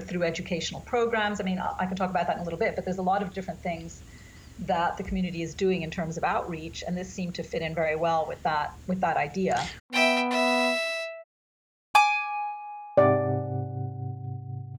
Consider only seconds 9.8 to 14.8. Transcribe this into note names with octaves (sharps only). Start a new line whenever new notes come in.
B3 E5 G5
E5
G#5 D6
G#2 C3 D5 F#5